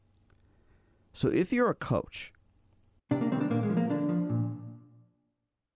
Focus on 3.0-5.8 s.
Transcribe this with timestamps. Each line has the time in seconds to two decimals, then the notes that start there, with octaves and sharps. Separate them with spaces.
3.11 C3 D4
3.21 A#3
3.32 D#3 G3 C4
3.40 D4
3.50 A#2 A#3
3.63 G#3
3.70 F3
3.77 A#3
3.90 D3 D4
4.09 F3
4.29 A#2